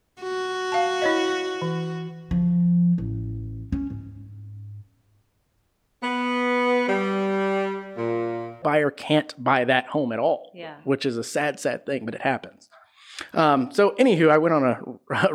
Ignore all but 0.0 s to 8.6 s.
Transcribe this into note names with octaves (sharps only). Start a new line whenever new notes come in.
F#4
F5 A5
E4 C#5 D#5
E3
F3
A1
C#4
G#2
B3
G3
A#2